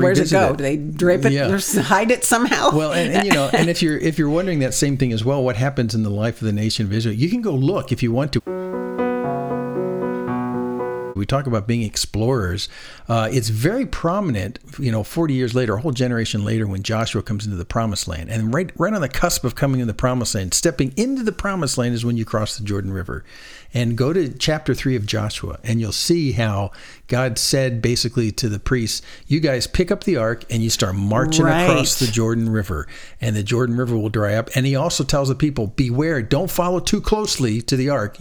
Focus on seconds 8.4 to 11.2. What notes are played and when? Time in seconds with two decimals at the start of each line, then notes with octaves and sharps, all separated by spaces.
8.47 F#3
8.73 B3
8.98 B3
9.24 C#3
9.50 B3
9.76 F#3
10.02 B3
10.27 B2
10.54 B2
10.79 B3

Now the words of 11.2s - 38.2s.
We talk about being explorers. Uh, it's very prominent. You know, 40 years later, a whole generation later, when Joshua comes into the Promised Land, and right right on the cusp of coming in the Promised Land, stepping into the Promised Land is when you cross the Jordan River, and go to chapter three of Joshua, and you'll see how God said basically to the priests, "You guys pick up the ark and you start marching across the Jordan River, and the Jordan River will dry up. And he also tells the people, Beware, don't follow too closely to the ark.